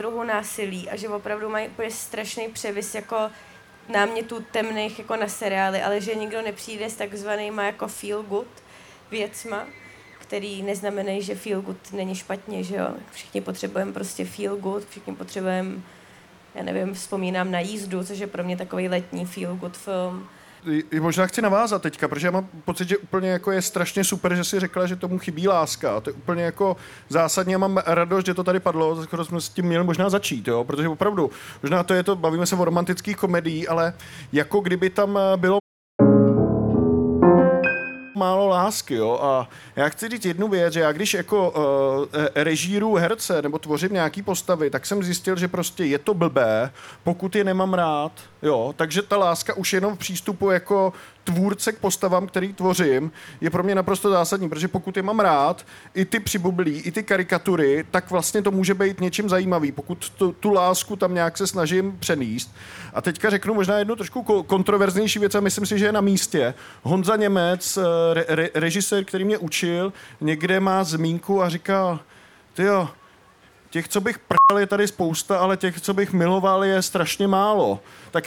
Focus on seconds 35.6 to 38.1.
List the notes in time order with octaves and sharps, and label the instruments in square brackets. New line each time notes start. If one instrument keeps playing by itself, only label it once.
[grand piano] A#2 D3 G#3 C#4
D1 A2
F1 E2
F3 F#3 C4 F4
C4
G6 D#7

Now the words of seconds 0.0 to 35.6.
druhu násilí a že opravdu mají úplně strašný převis jako námětů temných jako na seriály, ale že nikdo nepřijde s takzvanýma jako feel good věcma který neznamenají, že feel good není špatně, že jo. Všichni potřebujeme prostě feel good, všichni potřebujeme, já nevím, vzpomínám na jízdu, což je pro mě takový letní feel good film. Možná chci navázat teďka, protože já mám pocit, že úplně jako je strašně super, že si řekla, že tomu chybí láska. A to je úplně jako zásadně, já mám radost, že to tady padlo, skoro jsme s tím měli možná začít, jo? protože opravdu, možná to je to, bavíme se o romantických komediích, ale jako kdyby tam bylo